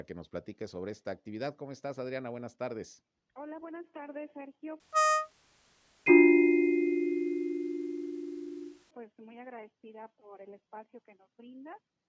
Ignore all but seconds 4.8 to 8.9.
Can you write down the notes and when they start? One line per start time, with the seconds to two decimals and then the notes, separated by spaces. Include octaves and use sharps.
4.95 D#5
6.06 D4 F4 F#4 C7 D#7